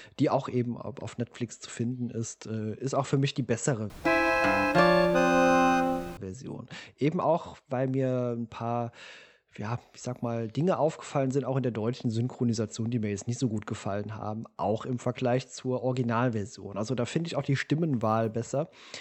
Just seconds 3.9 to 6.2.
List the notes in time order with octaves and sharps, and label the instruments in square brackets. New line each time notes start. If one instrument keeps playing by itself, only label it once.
[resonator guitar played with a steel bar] E4 [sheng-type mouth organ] C5 E5 G#5
[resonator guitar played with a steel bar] G2
[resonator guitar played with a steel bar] F3 D5 [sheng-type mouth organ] C#5 A5
[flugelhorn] C4 [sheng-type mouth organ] C5 D#6 F#6